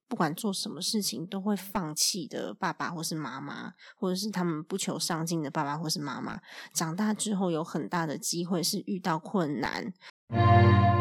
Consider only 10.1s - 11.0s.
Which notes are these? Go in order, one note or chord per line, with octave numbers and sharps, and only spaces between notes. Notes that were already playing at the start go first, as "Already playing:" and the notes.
G2 A#2 F4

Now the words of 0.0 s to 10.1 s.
不管做什么事情都会放弃的爸爸或是妈妈，或者是他们不求上进的爸爸或是妈妈，长大之后有很大的机会是遇到困难